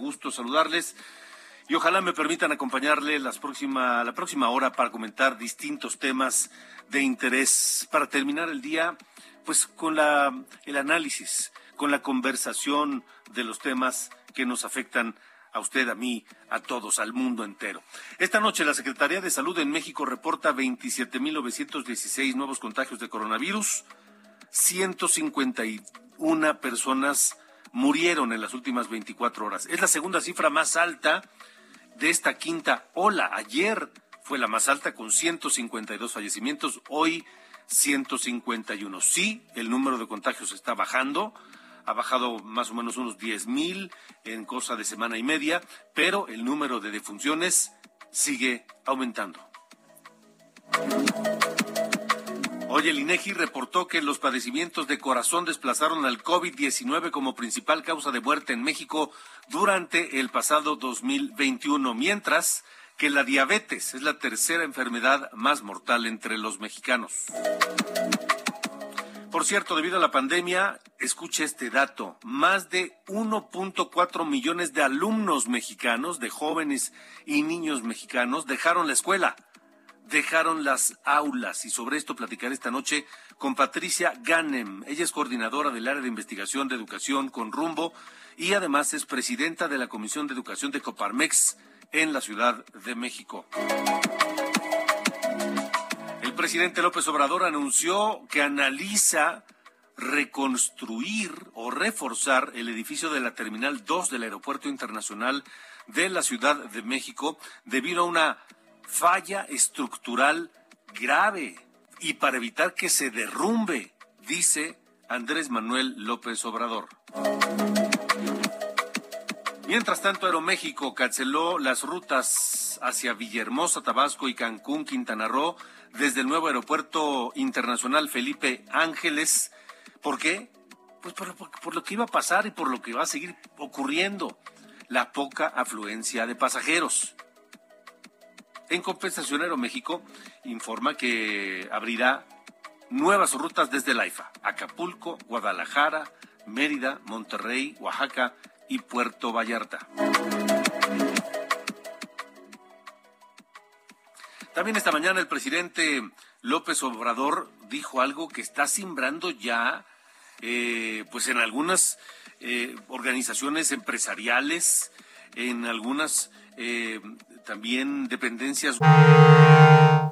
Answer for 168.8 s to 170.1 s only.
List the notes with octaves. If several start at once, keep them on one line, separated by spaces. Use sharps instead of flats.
D3 D#3